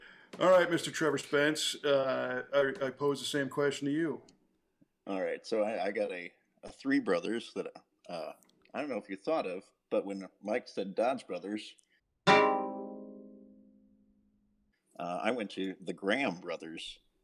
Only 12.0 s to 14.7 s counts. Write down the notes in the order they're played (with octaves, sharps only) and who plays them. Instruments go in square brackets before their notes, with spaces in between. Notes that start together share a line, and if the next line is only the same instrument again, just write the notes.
[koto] G3 G#3 C4 D#4 E4 G4